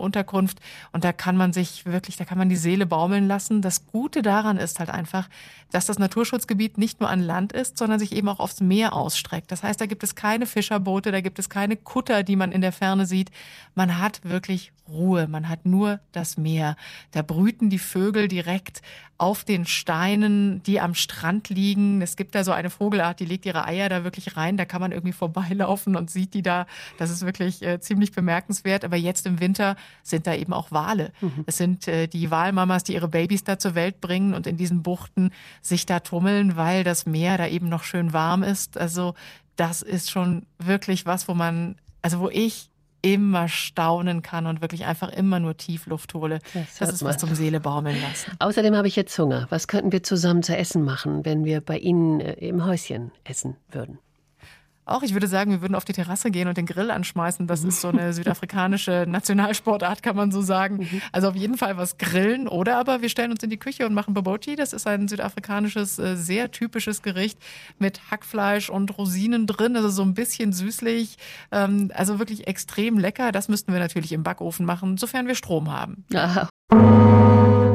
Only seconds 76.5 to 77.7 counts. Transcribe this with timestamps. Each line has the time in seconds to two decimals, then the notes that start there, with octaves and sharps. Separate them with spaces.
76.72 G#2 A3 B3